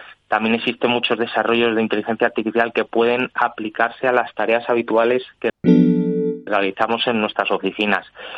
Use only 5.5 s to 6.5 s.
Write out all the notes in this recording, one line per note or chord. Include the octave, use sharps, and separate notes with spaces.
F3 F#3 B3 D4 A4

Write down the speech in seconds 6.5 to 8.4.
realizamos en nuestras oficinas.